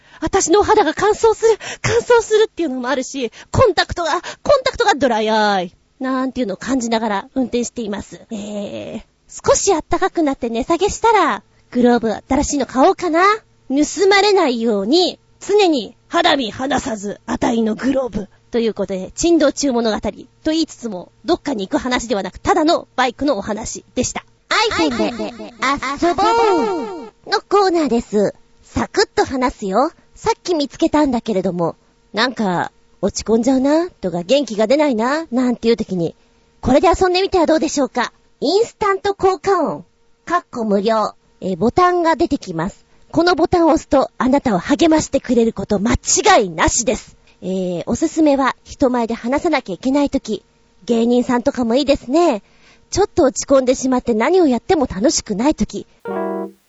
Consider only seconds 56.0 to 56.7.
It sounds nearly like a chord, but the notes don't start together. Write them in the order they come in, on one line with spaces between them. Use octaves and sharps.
A#4 G3 F#4 G4 E4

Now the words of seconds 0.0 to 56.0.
私のお肌が乾燥する、乾燥するっていうのもあるし、コンタクトが、コンタクトがドライアイ。なんていうのを感じながら運転しています。えー、少し暖かくなって値下げしたら、グローブ新しいの買おうかな。盗まれないように、常に肌身離さず、あたいのグローブ。ということで、珍道中物語と言いつつも、どっかに行く話ではなく、ただのバイクのお話でした。iPhone で 遊ぼうのコーナーで。す。サクッと話すよ。さっき見つけたんだけれども、なんか、落ち込んじゃうな、とか元気が出ないな、なんていう時に、これで。遊んで。みてはどうで。しょうか。インスタント効果音、かっこ無料、えボタンが出てきます。このボタンを押すと、あなたを励ましてくれること間違いなしです。えー、おすすめは人前で話さなきゃいけないとき、芸人さんとかもいいですね。ちょっと落ち込んでしまって何をやっても楽しくないとき、